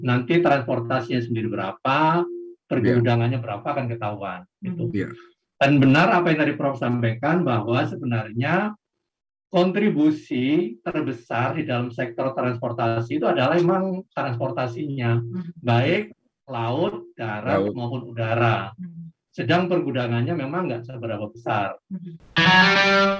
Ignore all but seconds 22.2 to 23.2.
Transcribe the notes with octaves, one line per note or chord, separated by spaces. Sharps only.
E3
F#3
G3
G3